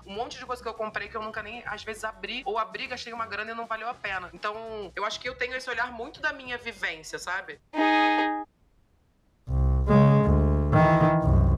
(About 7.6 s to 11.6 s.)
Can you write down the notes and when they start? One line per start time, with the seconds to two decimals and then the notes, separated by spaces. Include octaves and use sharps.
7.74 D#4 G#4
9.49 C2
9.88 C#3 G#3
10.25 D2
10.73 D#3 E3
11.22 C2 F#2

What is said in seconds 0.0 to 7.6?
Um monte de coisa que eu comprei que eu nunca nem, às vezes, abri, ou abri, gastei uma grana e não valeu a pena. Então, eu acho que eu tenho esse olhar muito da minha vivência, sabe?